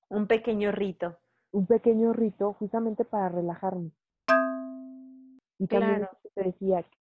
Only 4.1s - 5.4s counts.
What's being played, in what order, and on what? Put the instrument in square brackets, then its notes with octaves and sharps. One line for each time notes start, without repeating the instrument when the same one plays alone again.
[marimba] C4 E5 D#6 G6 G#6